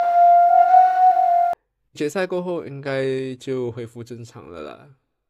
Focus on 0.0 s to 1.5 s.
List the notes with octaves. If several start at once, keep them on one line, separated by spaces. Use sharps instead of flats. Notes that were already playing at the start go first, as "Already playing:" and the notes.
Already playing: F5
F#5
F5
F#5
F#5
F5